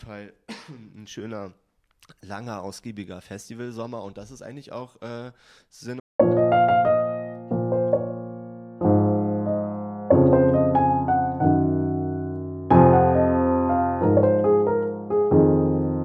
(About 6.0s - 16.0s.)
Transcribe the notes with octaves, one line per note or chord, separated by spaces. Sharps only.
A#2 F3 C#5
D#5
F5
F5
D#5
A#2 F3
C5
C#5
G#2 F3
D#5
F2 C#3 F3 C#5
C5
D#5
G#5
F#5
F#2 D#3 F#5
F2 C3 F3 G#5
F#5
D#5
F5
G#2 F3 A#4
C#5
C5
G#4
A#4
G#4
F2 D#3 G#4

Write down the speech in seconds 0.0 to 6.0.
Fall ein schöner, langer, ausgiebiger Festivalsommer und das ist eigentlich auch äh, Sinn